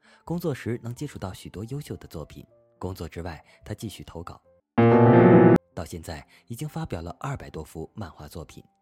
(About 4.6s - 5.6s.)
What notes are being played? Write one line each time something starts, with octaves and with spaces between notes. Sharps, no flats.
A#2
B2
C3
F3
F#3
E3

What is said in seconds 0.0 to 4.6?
工作时能接触到许多优秀的作品，工作之外，他继续投稿，